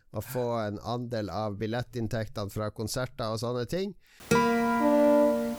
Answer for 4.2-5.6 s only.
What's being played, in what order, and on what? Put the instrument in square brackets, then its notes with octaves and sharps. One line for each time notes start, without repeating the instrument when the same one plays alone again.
[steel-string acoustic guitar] A#3 [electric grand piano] A#4 B5
[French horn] D4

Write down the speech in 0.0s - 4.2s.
og få en andel av billettinntektene fra konserter og sånne ting.